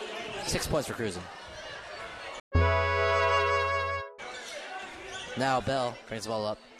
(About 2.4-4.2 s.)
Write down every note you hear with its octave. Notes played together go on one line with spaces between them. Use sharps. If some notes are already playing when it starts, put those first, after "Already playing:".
F2 G#4 B4 C#5 E5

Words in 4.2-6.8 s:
Now Bell brings the ball up.